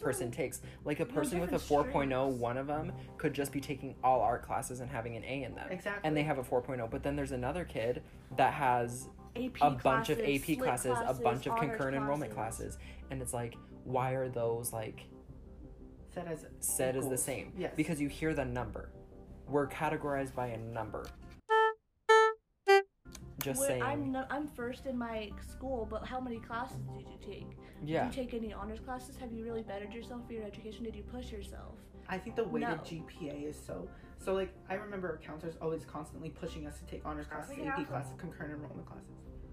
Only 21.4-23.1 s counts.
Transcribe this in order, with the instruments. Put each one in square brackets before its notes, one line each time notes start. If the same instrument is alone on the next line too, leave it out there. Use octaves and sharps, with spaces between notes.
[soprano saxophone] A4
A4
G4